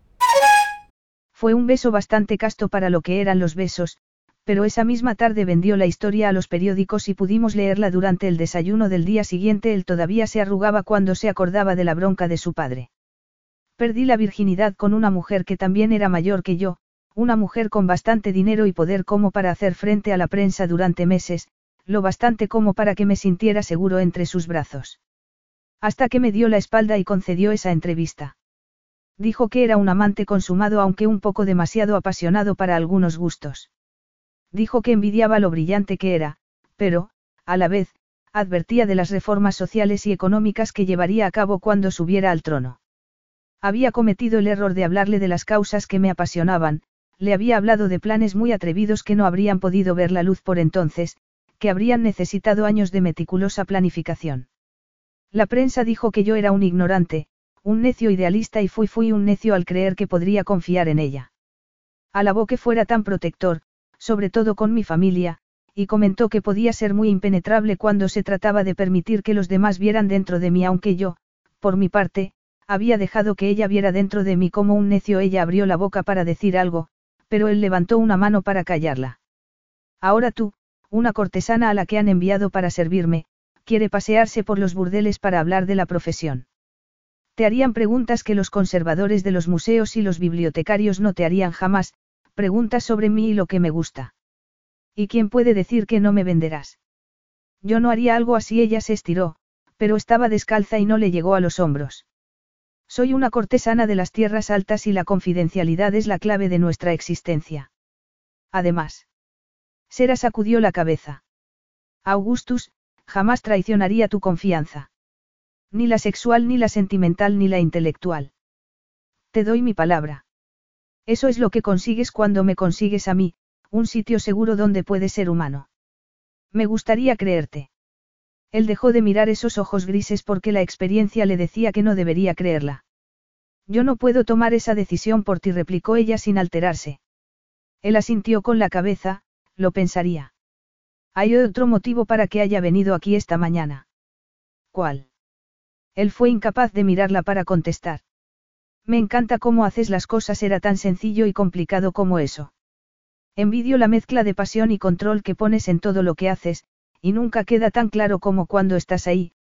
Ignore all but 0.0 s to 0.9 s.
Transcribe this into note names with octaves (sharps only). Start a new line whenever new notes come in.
B5
A#5
C#5
G#5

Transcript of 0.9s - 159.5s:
Fue un beso bastante casto para lo que eran los besos, pero esa misma tarde vendió la historia a los periódicos y pudimos leerla durante el desayuno del día siguiente. Él todavía se arrugaba cuando se acordaba de la bronca de su padre. Perdí la virginidad con una mujer que también era mayor que yo, una mujer con bastante dinero y poder como para hacer frente a la prensa durante meses, lo bastante como para que me sintiera seguro entre sus brazos. Hasta que me dio la espalda y concedió esa entrevista. Dijo que era un amante consumado aunque un poco demasiado apasionado para algunos gustos. Dijo que envidiaba lo brillante que era, pero, a la vez, advertía de las reformas sociales y económicas que llevaría a cabo cuando subiera al trono. Había cometido el error de hablarle de las causas que me apasionaban, le había hablado de planes muy atrevidos que no habrían podido ver la luz por entonces, que habrían necesitado años de meticulosa planificación. La prensa dijo que yo era un ignorante, un necio idealista y fui fui un necio al creer que podría confiar en ella. Alabó que fuera tan protector, sobre todo con mi familia, y comentó que podía ser muy impenetrable cuando se trataba de permitir que los demás vieran dentro de mí, aunque yo, por mi parte, había dejado que ella viera dentro de mí como un necio. Ella abrió la boca para decir algo, pero él levantó una mano para callarla. Ahora tú, una cortesana a la que han enviado para servirme, quiere pasearse por los burdeles para hablar de la profesión. Te harían preguntas que los conservadores de los museos y los bibliotecarios no te harían jamás, preguntas sobre mí y lo que me gusta. ¿Y quién puede decir que no me venderás? Yo no haría algo así, ella se estiró, pero estaba descalza y no le llegó a los hombros. Soy una cortesana de las tierras altas y la confidencialidad es la clave de nuestra existencia. Además. Sera sacudió la cabeza. Augustus, jamás traicionaría tu confianza. Ni la sexual, ni la sentimental, ni la intelectual. Te doy mi palabra. Eso es lo que consigues cuando me consigues a mí, un sitio seguro donde puedes ser humano. Me gustaría creerte. Él dejó de mirar esos ojos grises porque la experiencia le decía que no debería creerla. Yo no puedo tomar esa decisión por ti, replicó ella sin alterarse. Él asintió con la cabeza, lo pensaría. Hay otro motivo para que haya venido aquí esta mañana. ¿Cuál? Él fue incapaz de mirarla para contestar. Me encanta cómo haces las cosas, era tan sencillo y complicado como eso. Envidio la mezcla de pasión y control que pones en todo lo que haces, y nunca queda tan claro como cuando estás ahí,